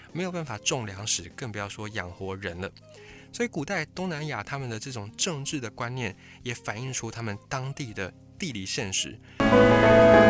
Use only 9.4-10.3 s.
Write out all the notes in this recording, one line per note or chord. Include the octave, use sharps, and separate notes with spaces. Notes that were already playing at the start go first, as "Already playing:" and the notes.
Already playing: A2 G#3 C#4 C#5
B3 B4
G#4
A3 A4
A2 G#3 G#4